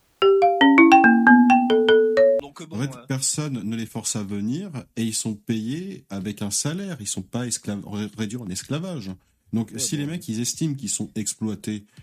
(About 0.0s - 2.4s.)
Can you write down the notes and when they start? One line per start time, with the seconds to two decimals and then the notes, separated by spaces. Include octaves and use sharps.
0.22 G4
0.42 F5
0.61 C#4
0.78 E4
0.92 G5
1.04 A#3
1.27 B3
1.50 G5
1.70 A4
1.89 A4
2.17 C#5